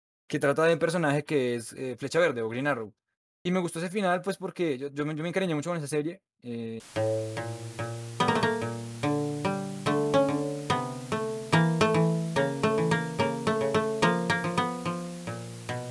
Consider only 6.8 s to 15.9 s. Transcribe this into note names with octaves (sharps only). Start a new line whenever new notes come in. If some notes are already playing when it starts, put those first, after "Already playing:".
A2
A#2
A#2
G3 B3
A#3
A3
A#3
A#2
D3
G3
D3 A3
C#4
D3
C3 B3
A3
E3 A#3
A3
E3
C#3 A#3
A3
E3
A#3
C#3 A#3
A3
C#3
A3
F3 A#3
A#3
F3
B3
F3
A#2
B2